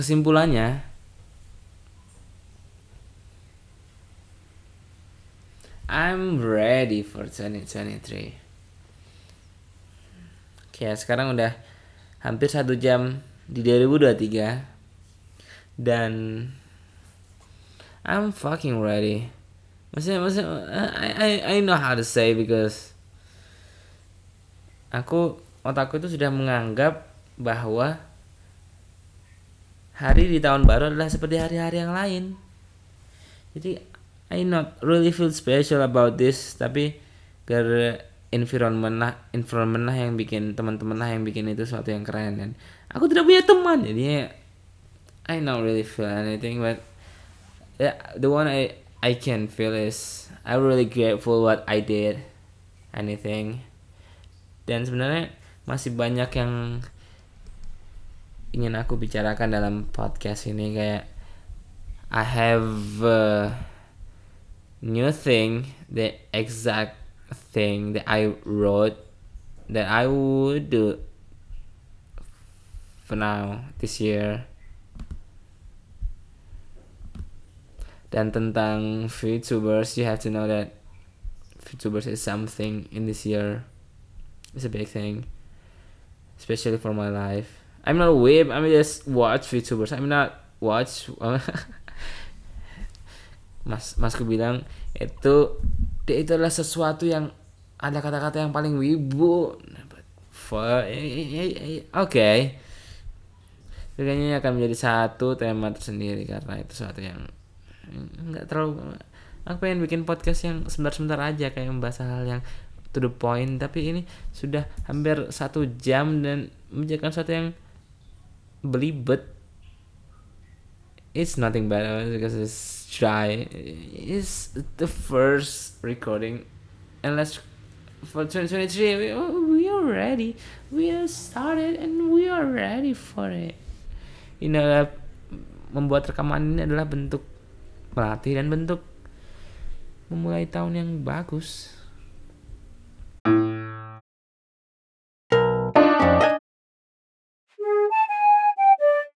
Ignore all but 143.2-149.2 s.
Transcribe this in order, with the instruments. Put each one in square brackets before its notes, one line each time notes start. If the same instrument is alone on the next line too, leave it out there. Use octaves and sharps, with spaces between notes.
[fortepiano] A2
[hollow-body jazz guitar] B1 A#4
[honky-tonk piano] D4 D#4 [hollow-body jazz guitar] F4
[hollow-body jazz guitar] F2 C#4
D#5 E5 G#5
[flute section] G#4
A5
G#5
G5
D5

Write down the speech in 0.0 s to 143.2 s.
Kesimpulannya I'm ready for 2023 Oke sekarang udah hampir satu jam di 2023 dan I'm fucking ready. Maksudnya maksudnya I, I I know how to say because aku otakku itu sudah menganggap bahwa hari di tahun baru adalah seperti hari-hari yang lain. Jadi I not really feel special about this tapi gara environment lah environment lah yang bikin teman-teman lah yang bikin itu sesuatu yang keren dan aku tidak punya teman jadi I not really feel anything but yeah the one I I can feel is I'm really grateful what I did anything. Dan sebenarnya masih banyak yang ingin aku bicarakan dalam podcast ini kayak I have a new thing the exact thing that I wrote that I would do for now this year. Dan tentang VTubers you have to know that VTubers is something in this year. It's a big thing especially for my life. I'm not a whip I'm just watch VTubers I'm not watch mas masku bilang itu dia itu adalah sesuatu yang ada kata-kata yang paling wibu. Oke. Okay. kayaknya akan menjadi satu tema tersendiri karena itu sesuatu yang nggak terlalu aku pengen bikin podcast yang sebentar-sebentar aja kayak membahas hal yang to the point. Tapi ini sudah hampir satu jam dan menjadikan sesuatu yang belibet. It's nothing bad because it's dry it's the first recording. And let's for 2023 we, we are ready. We are started and we are ready for it. Know membuat rekaman ini adalah bentuk melatih dan bentuk memulai tahun yang bagus.